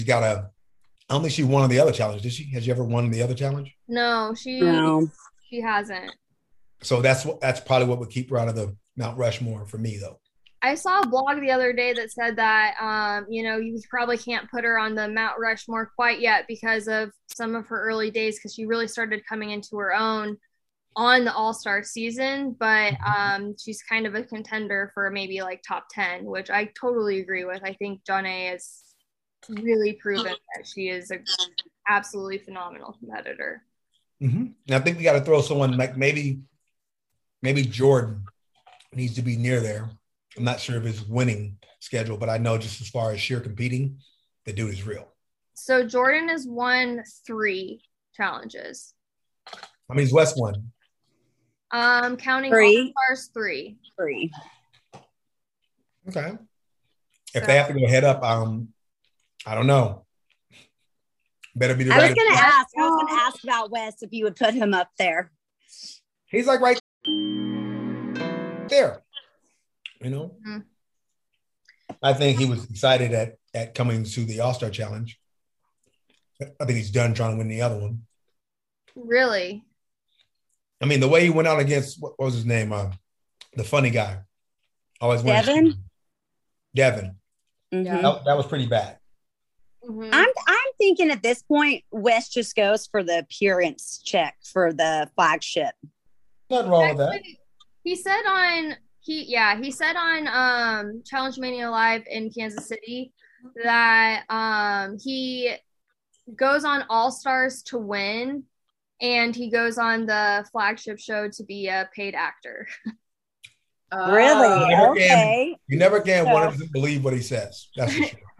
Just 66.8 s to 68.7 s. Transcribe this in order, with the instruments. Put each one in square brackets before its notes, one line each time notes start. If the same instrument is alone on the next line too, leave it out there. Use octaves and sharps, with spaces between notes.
[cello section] B2 G#3 C#4 [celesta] D#4 G7
[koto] E3 C5 [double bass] F#3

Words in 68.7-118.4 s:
there. You know. Mhm. I think he was excited at at coming to the All Star Challenge. I think he's done trying to win the other one. Really? I mean, the way he went out against what, what was his name? Uh, the funny guy. Always wins. Devin? Devin. Mhm. That, that was pretty bad. Mhm. I'm I'm thinking at this point, Wes just goes for the appearance check for the flagship. Nothing wrong with that. Actually, He said on he yeah he said on um Challenge Mania Live in Kansas City that um he goes on All Stars to win, and he goes on the flagship show to be a paid actor. Uh, really? never Okay. You never can So- 100% believe what he says. That's for sure.